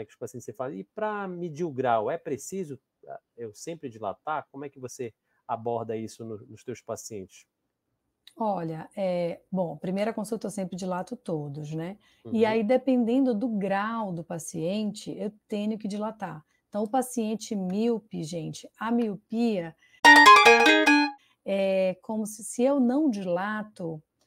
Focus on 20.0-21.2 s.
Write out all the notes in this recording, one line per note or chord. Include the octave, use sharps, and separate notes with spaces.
D4 A#5
A#5
G#4 C6
D6
A#3 G#5
G#5
D#4 G#4
D4 G#5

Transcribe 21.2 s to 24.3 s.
é como se, se eu não dilato,